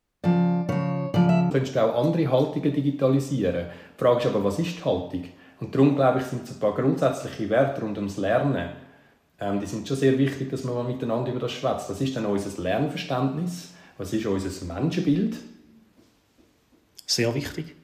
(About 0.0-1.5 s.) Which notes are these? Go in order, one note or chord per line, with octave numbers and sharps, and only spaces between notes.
C#3 F3 D5
C#3 F3 C#5
C#3 F3 D5
E5